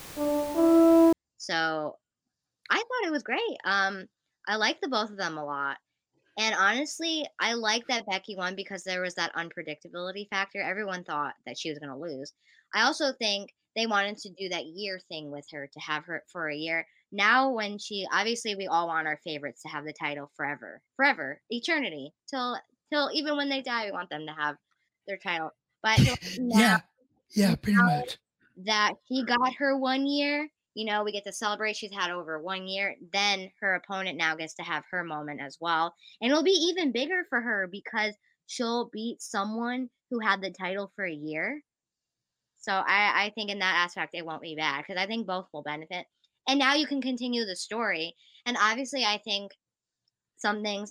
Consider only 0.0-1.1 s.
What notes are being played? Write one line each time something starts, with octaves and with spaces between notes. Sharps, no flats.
D4
E4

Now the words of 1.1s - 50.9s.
So I thought it was great. Um, I like the both of them a lot. And honestly, I like that Becky won because there was that unpredictability factor. Everyone thought that she was going to lose. I also think they wanted to do that year thing with her to have her for a year. Now, when she obviously, we all want our favorites to have the title forever, forever, eternity, till till even when they die, we want them to have their title. But now Yeah, yeah, pretty much. that she got her one year. You know, we get to celebrate she's had over one year. Then her opponent now gets to have her moment as well. And it'll be even bigger for her because she'll beat someone who had the title for a year. So I, I think in that aspect, it won't be bad because I think both will benefit. And now you can continue the story. And obviously, I think some things,